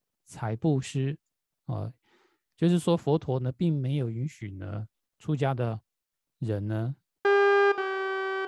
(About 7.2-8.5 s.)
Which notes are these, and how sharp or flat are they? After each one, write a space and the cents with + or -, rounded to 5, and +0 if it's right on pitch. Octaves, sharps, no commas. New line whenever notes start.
G4 +40
G4 -35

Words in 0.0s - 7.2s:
财布施，啊，就是说佛陀呢，并没有允许呢出家的人呢。